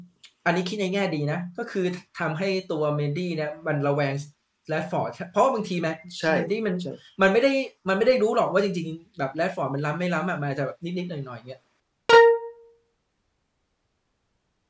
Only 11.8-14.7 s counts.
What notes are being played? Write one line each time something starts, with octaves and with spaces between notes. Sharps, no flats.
A#4 A#5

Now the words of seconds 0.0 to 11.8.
อันนี้คิดในแง่ดีนะ ก็คือทำให้ตัวเมนดี้เนี่ยมันระแวงแรดฟอร์ดเพราะบางทีแมเมนดี้มันมันไม่ได้มันไม่ได้รู้หรอกว่าจริง ๆ แบบแรดฟอร์ดมันล้ำไม่ล้ำอะมันจะแบบนิดๆหน่อยๆเงี้ย